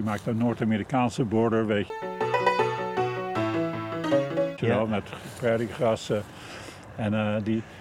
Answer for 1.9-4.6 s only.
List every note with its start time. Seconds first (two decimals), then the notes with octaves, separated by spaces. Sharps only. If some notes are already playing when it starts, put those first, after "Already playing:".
Already playing: A4
2.02 F#3
2.21 B2 A4
2.34 B4
2.40 F#3
2.46 B4
2.59 B2 A4
2.78 F#3
2.97 B2 F#4
3.16 F#3
3.35 A2 E4
3.54 E3
3.73 A2
3.92 E3
4.04 D#4
4.11 C#3 C#4
4.30 E3
4.37 C#4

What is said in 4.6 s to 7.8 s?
je Ja. wel, met prairiegrassen. En eh, die,